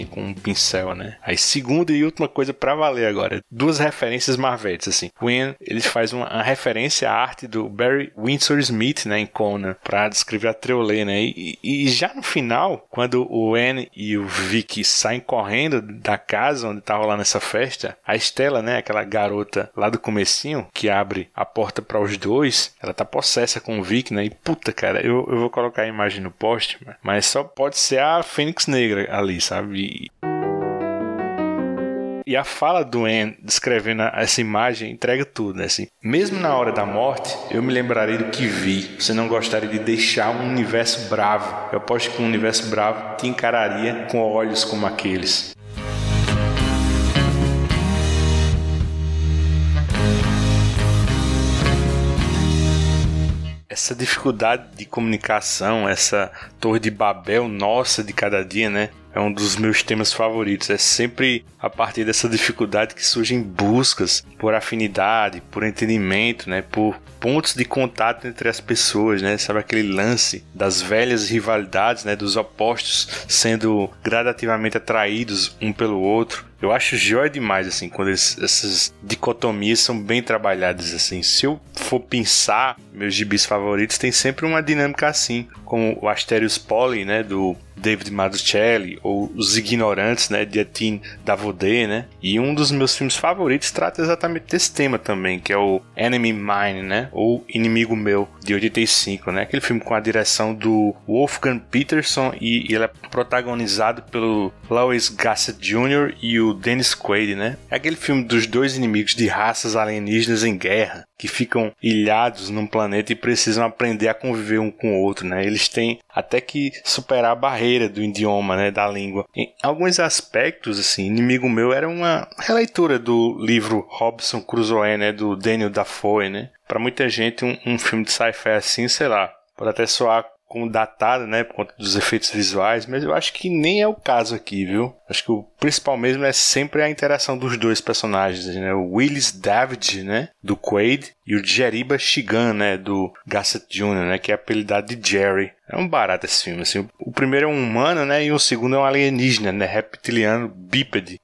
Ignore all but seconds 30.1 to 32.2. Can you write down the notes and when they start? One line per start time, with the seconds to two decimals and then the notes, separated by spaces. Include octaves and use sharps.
30.23 D#3 F#4
30.42 G2 G4
30.61 G2 F#4
30.80 G2 E4
31.00 A3 E4
31.19 F#3 F#4
31.38 F#2 D#4
31.58 F#2 C4
31.77 G3 C4
31.96 G3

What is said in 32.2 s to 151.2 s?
E, e a fala do Anne descrevendo essa imagem entrega tudo, né? Assim, mesmo na hora da morte, eu me lembrarei do que vi. Você não gostaria de deixar um universo bravo. Eu aposto que um universo bravo te encararia com olhos como aqueles. essa dificuldade de comunicação, essa torre de Babel nossa de cada dia, né? É um dos meus temas favoritos. É sempre a partir dessa dificuldade que surgem buscas por afinidade, por entendimento, né? Por pontos de contato entre as pessoas, né? Sabe aquele lance das velhas rivalidades, né? Dos opostos sendo gradativamente atraídos um pelo outro. Eu acho joia demais, assim, quando essas dicotomias são bem trabalhadas, assim. Se eu for pensar, meus gibis favoritos tem sempre uma dinâmica assim, como o Asterios Poly, né, do David Mazzucchelli, ou Os Ignorantes, né, de Etienne Davodé, né? E um dos meus filmes favoritos trata exatamente desse tema também, que é o Enemy Mine, né? Ou Inimigo Meu, de 85, né? Aquele filme com a direção do Wolfgang Peterson e ele é protagonizado pelo Lois Gossett Jr. e o Dennis Quaid, né? É aquele filme dos dois inimigos de raças alienígenas em guerra, que ficam ilhados num planeta e precisam aprender a conviver um com o outro, né? Eles têm até que superar a barreira do idioma, né, da língua. Em alguns aspectos, assim, Inimigo Meu era uma releitura do livro Robson Crusoe, né, do Daniel Dafoe, né? Para muita gente, um, um filme de sci-fi assim, sei lá, pode até soar como datado, né, por conta dos efeitos visuais, mas eu acho que nem é o caso aqui, viu? Acho que o principal mesmo é sempre a interação dos dois personagens, né? O Willis David, né, do Quaid, e o Jeriba Shigan, né, do Gossett Jr., né, que é apelidado de Jerry. É um barato esse filme, assim. O primeiro é um humano, né, e o segundo é um alienígena, né, reptiliano bípede